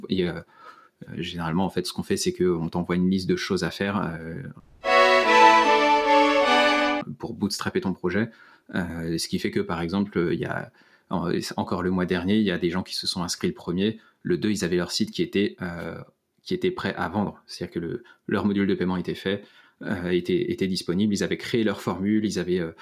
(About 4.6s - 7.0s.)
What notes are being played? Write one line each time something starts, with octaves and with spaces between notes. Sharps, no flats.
B3 F#4 C#5 E5
A3 E4 B4 E5 A5
D4 A4 D5
D4 A4 C#5
B3 D4 G#4 D5 F#5